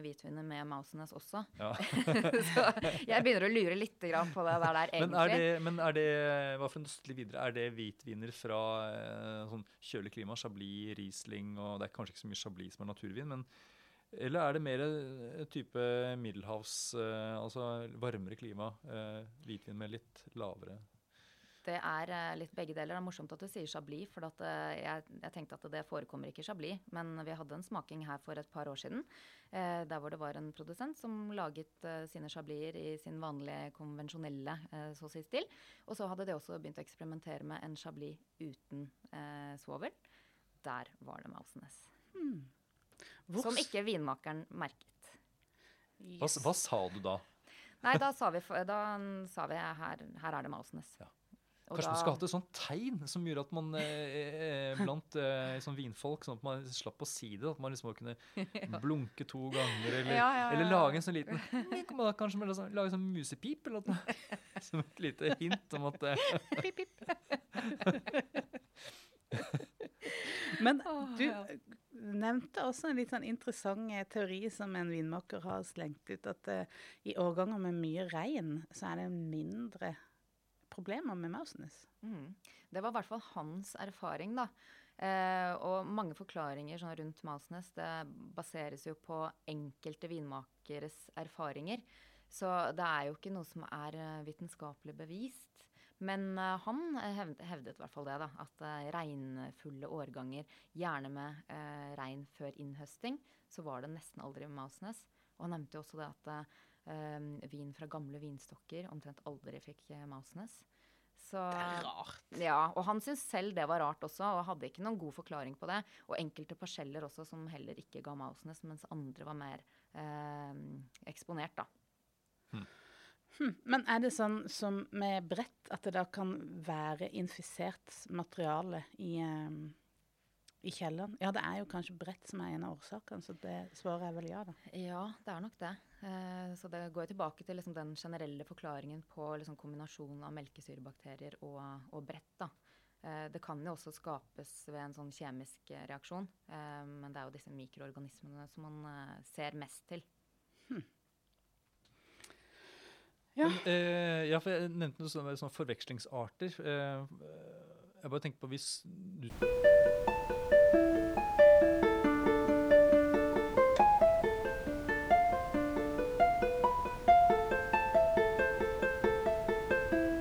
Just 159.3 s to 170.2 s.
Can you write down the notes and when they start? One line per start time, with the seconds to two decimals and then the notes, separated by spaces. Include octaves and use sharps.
159.42 B4
159.64 D5
159.85 B4
160.07 A5
160.30 B4
160.51 D5
160.73 E4
160.95 A4
161.17 G#5
161.39 D5
161.61 E4
161.83 A4
162.04 D4
162.26 A4
162.48 D4
162.71 D5
162.92 D4
163.14 A4
163.36 A4
163.57 C5
163.79 G#5
164.01 E5
164.23 A4
164.45 C5
164.67 D4
164.88 A4
165.10 F5
165.32 C5
165.54 D4
165.76 A4
165.98 B4
166.20 F5
166.42 B4
166.64 B5
166.85 B4
167.08 F5
167.30 A4
167.51 C5
167.73 A5
167.94 E5
168.17 A4
168.39 C5
168.60 A4
168.82 C5
169.04 A4
169.26 E5
169.48 A4
169.71 C5
169.92 E4